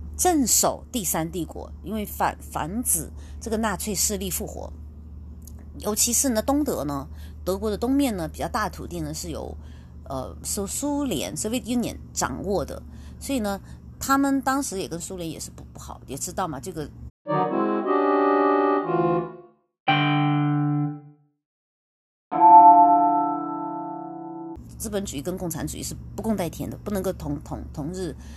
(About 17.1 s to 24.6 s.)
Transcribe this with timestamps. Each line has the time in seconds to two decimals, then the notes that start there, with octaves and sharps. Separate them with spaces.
17.28 D3 D#3 F#3 D#4 C#5 D5
17.49 G#3 C4 E4 F#4
17.85 C#4 D4 F#4 G4 D#5
18.84 D2 E3 F4 F#4
19.88 D3 G5
22.32 D3 F3 D4 E4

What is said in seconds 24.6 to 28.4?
资本主义跟共产主义是不共戴天的，不能够同同同日，